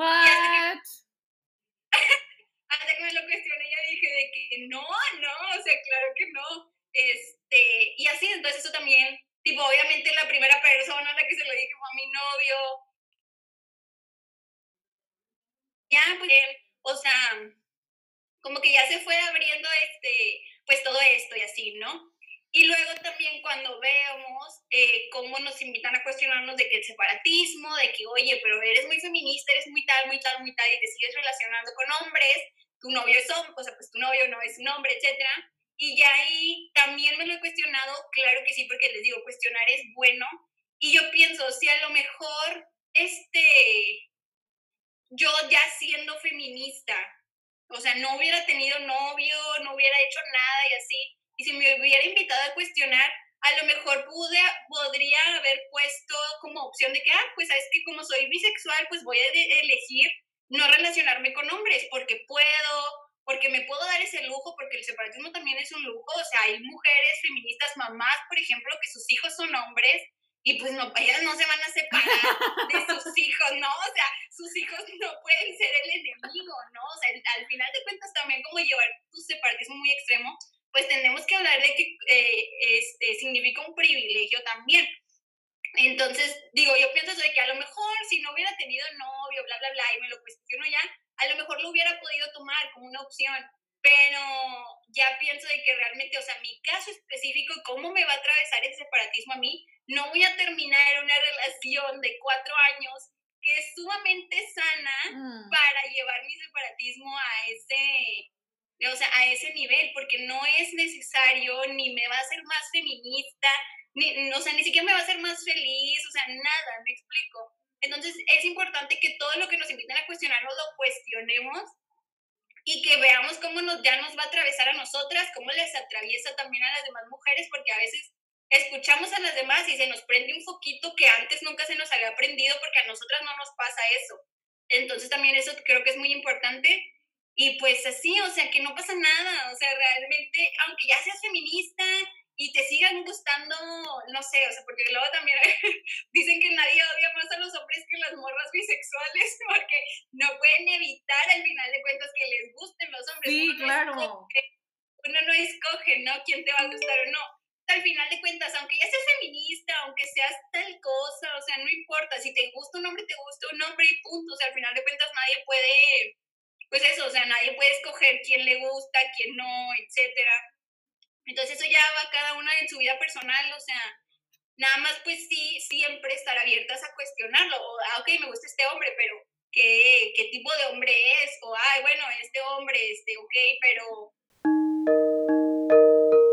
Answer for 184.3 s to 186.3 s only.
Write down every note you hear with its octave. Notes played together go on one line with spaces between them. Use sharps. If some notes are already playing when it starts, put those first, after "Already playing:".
D#4
A#4 D#5
D#4
A#4 D#5
A#4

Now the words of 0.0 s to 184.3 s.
What? Hasta que, me lo cuestioné ya dije de que no, no, o sea, claro que no. Este, y así, entonces eso también, tipo, obviamente la primera persona a la que se lo dije fue a mi novio. Ya, pues, o sea, como que ya se fue abriendo este, pues todo esto y así, ¿no? Y luego también cuando vemos eh, cómo nos invitan a cuestionarnos de que el separatismo, de que, oye, pero eres muy feminista, eres muy tal, muy tal, muy tal, y te sigues relacionando con hombres, tu novio es hombre, o sea, pues tu novio no es un hombre, etcétera. Y ya ahí también me lo he cuestionado, claro que sí, porque les digo, cuestionar es bueno. Y yo pienso, si a lo mejor, este, yo ya siendo feminista, o sea, no hubiera tenido novio, no hubiera hecho nada y así, y si me hubiera invitado a cuestionar, a lo mejor pude, podría haber puesto como opción de que, ah, pues sabes que como soy bisexual, pues voy a elegir no relacionarme con hombres, porque puedo, porque me puedo dar ese lujo, porque el separatismo también es un lujo, o sea, hay mujeres feministas, mamás, por ejemplo, que sus hijos son hombres, y pues no, ellas no se van a separar de sus hijos, ¿no? O sea, sus hijos no pueden ser el enemigo, ¿no? O sea, al final de cuentas también como llevar tu separatismo muy extremo, pues tenemos que hablar de que eh, este, significa un privilegio también. Entonces, digo, yo pienso de que a lo mejor si no hubiera tenido novio, bla, bla, bla, y me lo cuestiono ya, a lo mejor lo hubiera podido tomar como una opción, pero ya pienso de que realmente, o sea, mi caso específico, cómo me va a atravesar el separatismo a mí, no voy a terminar una relación de cuatro años que es sumamente sana mm. para llevar mi separatismo a ese, o sea, a ese nivel, porque no es necesario, ni me va a hacer más feminista, ni, o sea, ni siquiera me va a hacer más feliz, o sea, nada, me explico. Entonces, es importante que todo lo que nos inviten a cuestionarnos lo cuestionemos y que veamos cómo nos, ya nos va a atravesar a nosotras, cómo les atraviesa también a las demás mujeres, porque a veces escuchamos a las demás y se nos prende un foquito que antes nunca se nos había prendido porque a nosotras no nos pasa eso. Entonces también eso creo que es muy importante y pues así, o sea, que no pasa nada, o sea, realmente, aunque ya seas feminista y te sigan gustando, no sé, o sea, porque luego también dicen que nadie odia más a los hombres que las morras bisexuales, porque no pueden evitar al final de cuentas que les gusten los hombres. Sí, claro. uno no escoge, ¿no? ¿Quién te va a gustar o no? Al final de cuentas, aunque ya seas feminista, aunque seas tal cosa, o sea, no importa, si te gusta un hombre, te gusta un hombre y punto, o sea, al final de cuentas nadie puede pues eso, o sea, nadie puede escoger quién le gusta, quién no, etcétera. Entonces eso ya va cada una en su vida personal, o sea, nada más pues sí, siempre estar abiertas a cuestionarlo, o, ah, ok, me gusta este hombre, pero ¿qué, qué tipo de hombre es? O, ay, bueno, este hombre, este, ok, pero